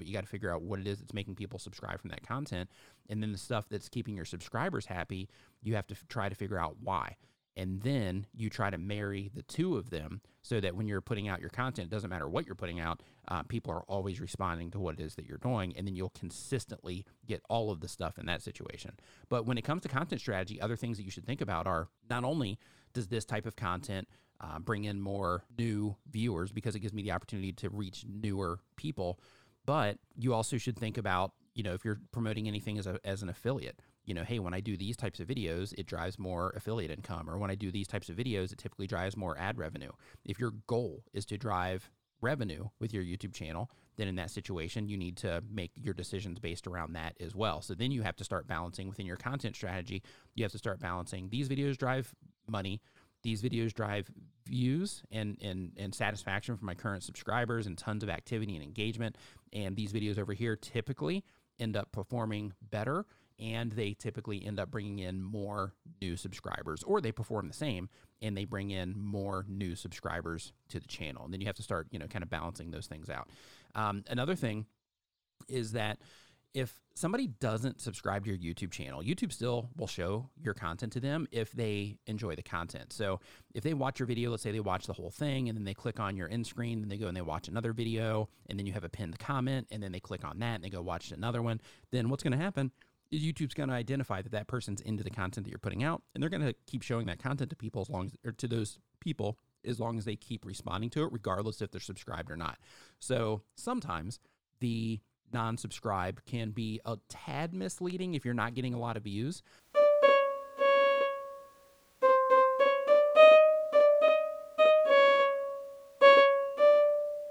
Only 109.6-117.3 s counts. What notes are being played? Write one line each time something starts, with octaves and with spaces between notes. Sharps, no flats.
D5
C#5
C#5
C5
C5
C#5
D5
D#5
D5
D#5
D#5
C#5
C#5
D5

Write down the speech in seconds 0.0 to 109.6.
But you got to figure out what it is that's making people subscribe from that content. And then the stuff that's keeping your subscribers happy, you have to f- try to figure out why and then you try to marry the two of them so that when you're putting out your content, it doesn't matter what you're putting out, uh, people are always responding to what it is that you're doing, and then you'll consistently get all of the stuff in that situation. But when it comes to content strategy, other things that you should think about are not only does this type of content uh, bring in more new viewers because it gives me the opportunity to reach newer people, but you also should think about you know if you're promoting anything as a as an affiliate you know, hey, when I do these types of videos, it drives more affiliate income. Or when I do these types of videos, it typically drives more ad revenue. If your goal is to drive revenue with your YouTube channel, then in that situation, you need to make your decisions based around that as well. So then you have to start balancing within your content strategy. You have to start balancing these videos drive money. These videos drive views and, and, and satisfaction from my current subscribers and tons of activity and engagement. And these videos over here typically end up performing better and they typically end up bringing in more new subscribers or they perform the same and they bring in more new subscribers to the channel. And then you have to start you know kind of balancing those things out. Um, another thing is that if somebody doesn't subscribe to your YouTube channel, YouTube still will show your content to them if they enjoy the content. So if they watch your video, let's say they watch the whole thing and then they click on your end screen, then they go and they watch another video, and then you have a pinned comment, and then they click on that and they go watch another one, then what's going to happen YouTube's going to identify that that person's into the content that you're putting out, and they're going to keep showing that content to people as long as, or to those people as long as they keep responding to it, regardless if they're subscribed or not. So sometimes the non-subscribe can be a tad misleading if you're not getting a lot of views.